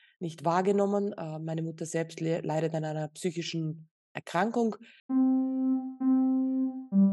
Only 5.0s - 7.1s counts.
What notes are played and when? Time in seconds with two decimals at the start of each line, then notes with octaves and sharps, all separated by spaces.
5.09 C4
6.00 C4
6.92 G3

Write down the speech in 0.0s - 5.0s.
nicht wahrgenommen. Äh, meine Mutter selbst leidet an einer psychischen Erkrankung